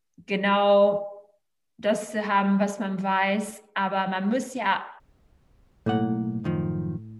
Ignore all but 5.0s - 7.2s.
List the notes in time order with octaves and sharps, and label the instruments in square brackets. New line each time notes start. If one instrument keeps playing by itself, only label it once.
[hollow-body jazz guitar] B1 A#3 F#5 [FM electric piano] A2
[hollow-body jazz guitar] F#2 D#3 F3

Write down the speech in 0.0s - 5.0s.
genau das zu haben, was man weiß. Aber man muss ja